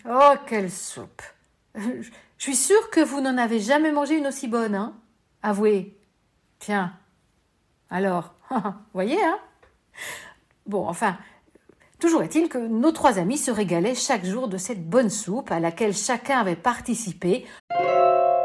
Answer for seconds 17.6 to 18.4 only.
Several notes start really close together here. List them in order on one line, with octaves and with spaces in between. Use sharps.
F5 C5 F#4 C#5 E5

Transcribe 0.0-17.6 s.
Oh quelle soupe Je suis sûre que vous n'en avez jamais mangé une aussi bonne, hein? Avouez. Tiens. Alors, voyez, hein Bon, enfin, toujours est-il que nos trois amis se régalaient chaque jour de cette bonne soupe à laquelle chacun avait participé